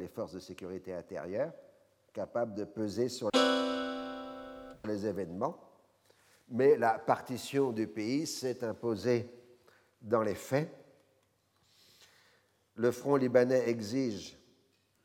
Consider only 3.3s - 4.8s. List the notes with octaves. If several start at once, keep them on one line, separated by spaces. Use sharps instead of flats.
C4 E4 F#4 B4 C#5 D5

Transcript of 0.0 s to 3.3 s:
les forces de sécurité intérieure, capables de peser sur